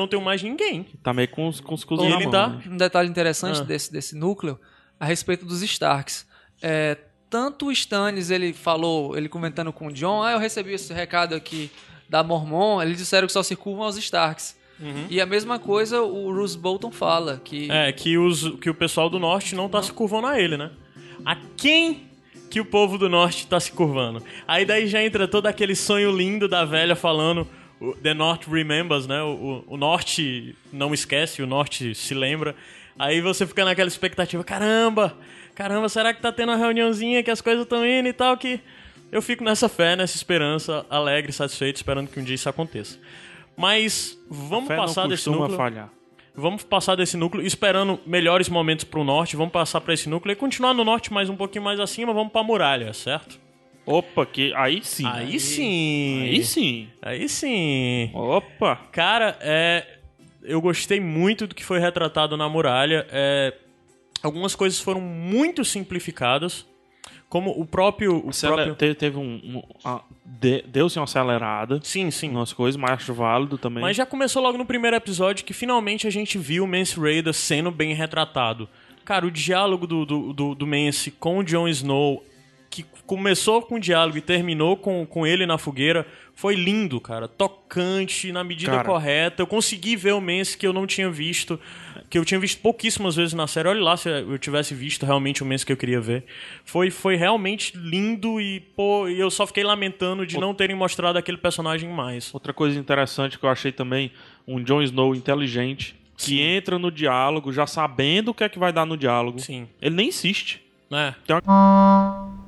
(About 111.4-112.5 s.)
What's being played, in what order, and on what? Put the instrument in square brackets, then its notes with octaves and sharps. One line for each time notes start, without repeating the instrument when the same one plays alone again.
[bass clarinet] G3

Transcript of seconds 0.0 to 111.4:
não tenho mais ninguém. Tá meio com os, com os E na ele mão, tá- né? Um detalhe interessante Ah. desse, desse núcleo a respeito dos Starks. É, tanto o Stannis, ele falou, ele comentando com o John, ah, eu recebi esse recado aqui da Mormon, eles disseram que só circulam aos Starks. E a mesma coisa o Roose Bolton fala, que É, que, os, que o pessoal do norte não tá se curvando a ele, né? A quem que o povo do norte tá se curvando? Aí daí já entra todo aquele sonho lindo da velha falando o The North remembers, né? O, o, o norte não esquece, o norte se lembra. Aí você fica naquela expectativa, caramba, caramba, será que tá tendo uma reuniãozinha que as coisas estão indo e tal, que... Eu fico nessa fé, nessa esperança, alegre, satisfeito, esperando que um dia isso aconteça. Mas vamos passar desse núcleo. falhar. Vamos passar desse núcleo, esperando melhores momentos pro norte. Vamos passar pra esse núcleo e continuar no norte mais um pouquinho mais acima. Vamos pra muralha, certo? Opa, que aí sim. Aí sim. Aí sim. Aí sim. Opa. Cara, é. Eu gostei muito do que foi retratado na muralha. É, algumas coisas foram muito simplificadas. como o próprio. O próprio... te- Teve um. um- de- Deu-se uma acelerada Sim, sim. nas coisas, mas acho válido também. Mas já começou logo no primeiro episódio que finalmente a gente viu o Mance Raider sendo bem retratado. Cara, o diálogo do, do, do, do Mance com o Jon Snow, começou com o diálogo e terminou com, com ele na fogueira, foi lindo, cara. Tocante, na medida Cara. correta. Eu consegui ver o Mance que eu não tinha visto, que eu tinha visto pouquíssimas vezes na série. Olha lá se eu tivesse visto realmente o Mance que eu queria ver. Foi, foi realmente lindo e, pô, eu só fiquei lamentando de não terem mostrado aquele personagem mais. Outra coisa interessante que eu achei também, um Jon Snow inteligente, que entra no diálogo já sabendo o que é que vai dar no diálogo. Sim. Ele nem insiste. É, Tem uma